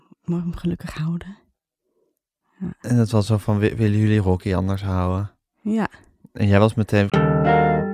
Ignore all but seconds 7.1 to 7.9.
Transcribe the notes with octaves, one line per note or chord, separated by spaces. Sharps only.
D#2 C#3 G3 A4
D4 F#4 A#4 F5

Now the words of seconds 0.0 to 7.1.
mag hem gelukkig houden. Ja. En het was zo van, willen jullie Rocky anders houden? Ja. En jij was meteen